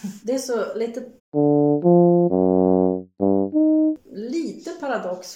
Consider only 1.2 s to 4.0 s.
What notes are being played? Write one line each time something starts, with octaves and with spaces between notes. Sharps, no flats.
D3
F3
F#2
G2
D#4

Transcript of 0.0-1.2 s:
det är så lite,